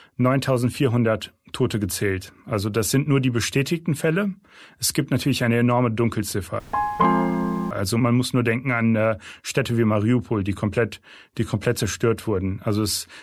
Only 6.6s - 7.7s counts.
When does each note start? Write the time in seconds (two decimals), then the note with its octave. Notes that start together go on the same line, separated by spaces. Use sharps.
6.73 G#5 C6
7.00 F3 G#3 C4 F4 G#5 C6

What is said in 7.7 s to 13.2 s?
Also man muss nur denken an äh, Städte wie Mariupol, die komplett, die komplett zerstört wurden. Also es